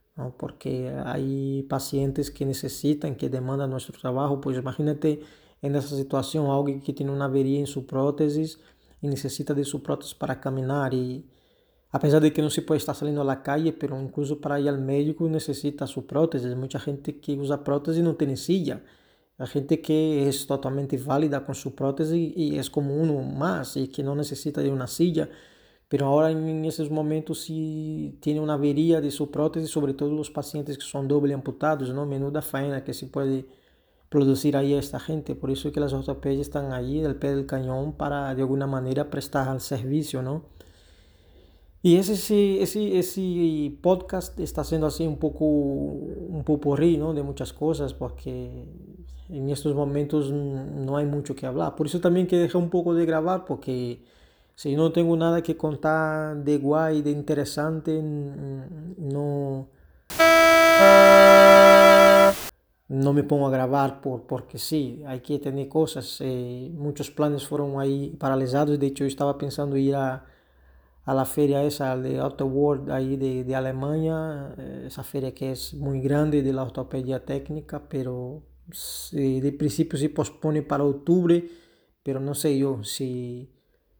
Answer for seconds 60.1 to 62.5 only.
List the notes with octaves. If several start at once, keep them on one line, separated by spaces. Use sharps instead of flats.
E4
G3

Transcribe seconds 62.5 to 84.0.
no me pongo a grabar por, porque sí, hay que tener cosas. Eh, muchos planes fueron ahí paralizados. De hecho, yo estaba pensando ir a, a la feria esa de Auto World ahí de, de Alemania, eh, esa feria que es muy grande de la ortopedia técnica, pero de principio se pospone para octubre, pero no sé yo si,